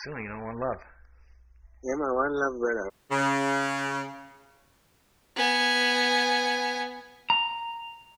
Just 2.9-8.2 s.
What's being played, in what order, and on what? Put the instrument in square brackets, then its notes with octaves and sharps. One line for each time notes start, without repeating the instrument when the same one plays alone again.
[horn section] C#3
[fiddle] B3 G#5
[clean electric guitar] A#5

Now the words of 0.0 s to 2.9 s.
soon. You know, one love. Yeah, my One love, brother.